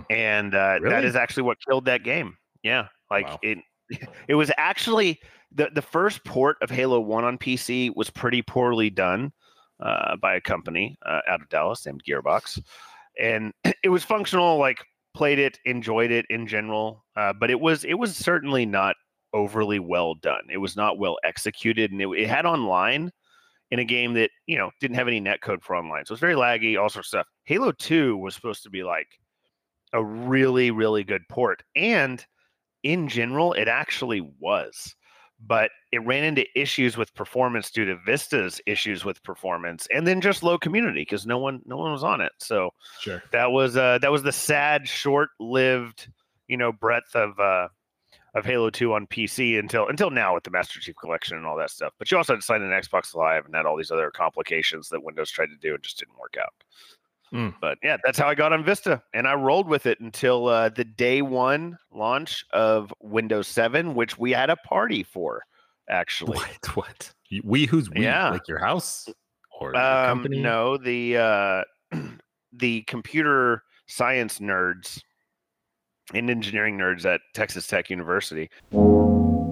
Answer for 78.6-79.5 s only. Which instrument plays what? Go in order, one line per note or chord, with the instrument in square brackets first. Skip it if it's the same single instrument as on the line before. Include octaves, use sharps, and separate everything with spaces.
[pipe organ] F2 E3 A#3 [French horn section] G#2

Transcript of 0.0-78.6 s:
And uh, Really? is actually what killed that game. Yeah. Like Wow. it it was actually the the first port of Halo 1 on PC was pretty poorly done uh, by a company uh, out of Dallas named Gearbox. And it was functional like played it, enjoyed it in general, uh, but it was it was certainly not overly well done. It was not well executed, and it, it had online in a game that you know didn't have any netcode for online, so it's very laggy, all sorts of stuff. Halo Two was supposed to be like a really really good port, and in general, it actually was. But it ran into issues with performance due to Vista's issues with performance, and then just low community because no one no one was on it. So sure. that was uh that was the sad short-lived you know breadth of uh of halo 2 on pc until until now with the master chief collection and all that stuff. But you also had to sign an xbox live and had all these other complications that windows tried to do and just didn't work out Mm. but yeah that's how i got on vista and i rolled with it until uh, the day one launch of windows 7 which we had a party for actually what what we who's we Yeah. like your house or Um, company no, the uh, the computer science nerds and engineering nerds at Texas Tech University.